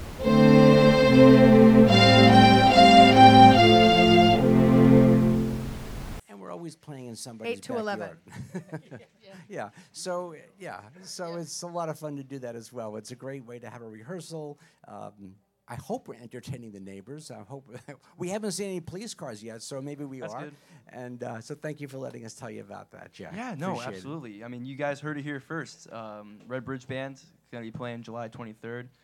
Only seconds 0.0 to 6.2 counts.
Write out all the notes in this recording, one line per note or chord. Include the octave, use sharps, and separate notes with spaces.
D3 A3 C4 C5
C3 A3 C4
A2 G3 C4 F5
G5
A2 G3 C4 F5
G5
A2 F3 A3 F5
C3 F3 A3 C4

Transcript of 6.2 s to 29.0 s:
And we're always playing in somebody's Eight to 11. backyard. yeah. So yeah. So it's a lot of fun to do that as well. It's a great way to have a rehearsal. Um, I hope we're entertaining the neighbors. I hope we haven't seen any police cars yet, so maybe we That's are. good. And uh, so thank you for letting us tell you about that, Jack. Yeah, no, Appreciate it. absolutely. I mean, you guys heard it here first. Um, Red Bridge Band is going to be playing July 23rd